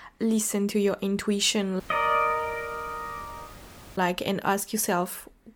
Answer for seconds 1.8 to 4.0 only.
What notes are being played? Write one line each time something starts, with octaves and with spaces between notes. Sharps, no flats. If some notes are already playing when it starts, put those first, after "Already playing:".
A#4 D5 D#5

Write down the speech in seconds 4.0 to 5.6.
like and ask yourself,